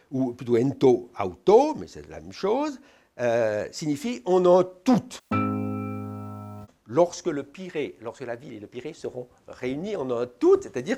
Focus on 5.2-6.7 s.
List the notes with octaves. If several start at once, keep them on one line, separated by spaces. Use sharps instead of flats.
G#2 C4 E6 D7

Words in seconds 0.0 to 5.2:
ou plutôt ento auto, mais c'est la même chose, euh, signifie on a tout.